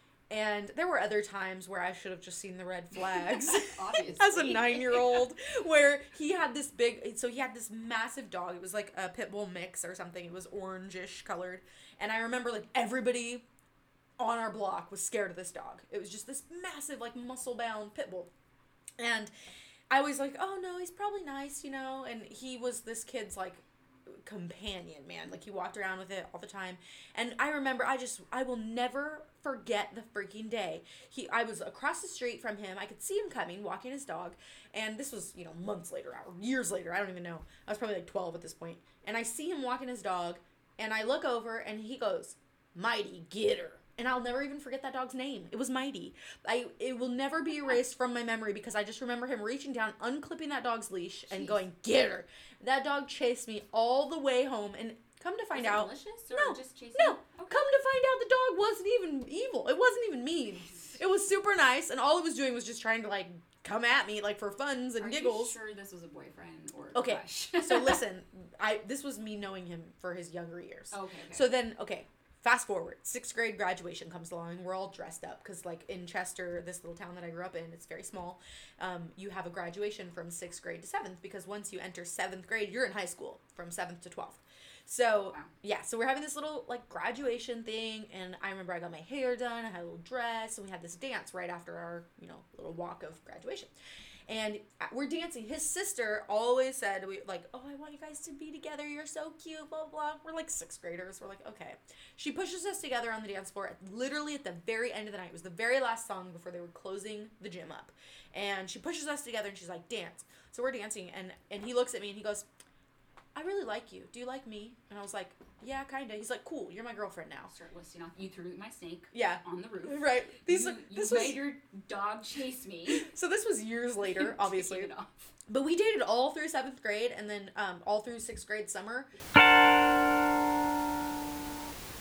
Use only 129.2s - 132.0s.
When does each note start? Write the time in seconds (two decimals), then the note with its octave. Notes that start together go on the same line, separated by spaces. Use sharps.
129.36 D4 A#4 C5 F#5 A5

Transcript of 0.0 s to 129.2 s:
and there were other times where I should have just seen the red flags Obviously. as a nine year old, where he had this big, so he had this massive dog. It was like a pit bull mix or something. It was orangish colored. And I remember like everybody on our block was scared of this dog. It was just this massive, like muscle bound pit bull. And I was like, oh no, he's probably nice, you know? And he was this kid's like companion, man. Like he walked around with it all the time. And I remember I just I will never forget the freaking day. He I was across the street from him. I could see him coming, walking his dog. And this was, you know, months later or years later. I don't even know. I was probably like 12 at this point. And I see him walking his dog and I look over and he goes, "Mighty, get her." And I'll never even forget that dog's name. It was Mighty. I it will never be erased from my memory because I just remember him reaching down, unclipping that dog's leash, and going, "Get her!" That dog chased me all the way home, and come to find Was it out, delicious or no, just chasing no. Okay. Come to find out, the dog wasn't even evil. It wasn't even mean. It was super nice, and all it was doing was just trying to like come at me like for funs and Are giggles. you sure this was a boyfriend or Okay, crush? so listen, I this was me knowing him for his younger years. Okay, okay. So then, okay, fast forward, sixth grade graduation comes along. We're all dressed up because, like, in Chester, this little town that I grew up in, it's very small. Um, you have a graduation from sixth grade to seventh because once you enter seventh grade, you're in high school from seventh to twelfth. So Wow. yeah, so we're having this little like graduation thing, and I remember I got my hair done, I had a little dress, and we had this dance right after our you know little walk of graduation, and uh, we're dancing. His sister always said we like, oh, I want you guys to be together. You're so cute. Blah blah. We're like sixth graders. We're like, okay. She pushes us together on the dance floor. At, literally at the very end of the night. It was the very last song before they were closing the gym up, and she pushes us together and she's like, dance. So we're dancing, and and he looks at me and he goes. I really like you. Do you like me? And I was like, yeah, kind of. He's like, cool. You're my girlfriend now. Start listing off. You threw my snake Yeah. on the roof. Right. These you, this you was made your dog chase me. so this was years later, obviously. But we dated all through seventh grade and then um, all through sixth grade summer,